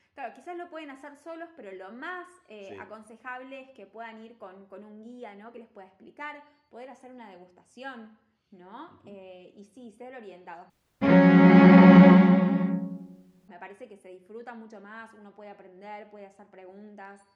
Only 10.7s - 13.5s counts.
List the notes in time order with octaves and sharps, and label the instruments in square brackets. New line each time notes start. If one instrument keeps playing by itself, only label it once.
[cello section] F3 F#3 G#3 C#4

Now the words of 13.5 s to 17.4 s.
Me parece que se disfruta mucho más, uno puede aprender, puede hacer preguntas.